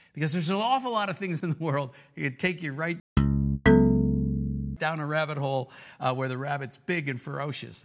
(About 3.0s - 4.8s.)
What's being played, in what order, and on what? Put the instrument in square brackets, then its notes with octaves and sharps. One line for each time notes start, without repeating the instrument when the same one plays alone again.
[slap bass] C#2
[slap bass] C#2 [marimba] F#3 B3 A4